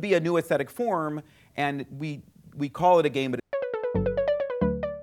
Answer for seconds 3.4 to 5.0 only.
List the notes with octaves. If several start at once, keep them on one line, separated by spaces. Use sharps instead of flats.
C#5
B4
A4
B4
G1 G2 F#3 A4
B4
C#5
D5
C#5
B4
D2 D3 F#3 A3 B4
D5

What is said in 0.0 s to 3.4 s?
be a new aesthetic form, and we, we call it a game, but